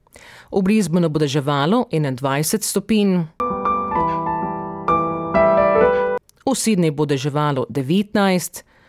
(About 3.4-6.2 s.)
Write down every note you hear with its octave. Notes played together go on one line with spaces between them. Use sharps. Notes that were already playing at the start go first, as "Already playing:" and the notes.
Already playing: B3 D6
G3
D6
A5
E3 B5
A5
G3
E3 D6
G3 E5
D5
A4
G3 B4